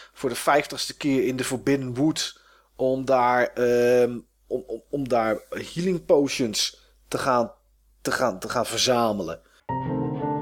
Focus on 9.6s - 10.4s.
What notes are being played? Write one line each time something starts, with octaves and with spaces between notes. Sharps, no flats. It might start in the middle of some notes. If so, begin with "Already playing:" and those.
C3 A#5
D#3 A3 C4
D3
A3 D4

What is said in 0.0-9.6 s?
voor de vijftigste keer in de Forbidden Wood. Om daar, ehm, om, om, om daar healing potions te gaan, te, gaan, te gaan verzamelen.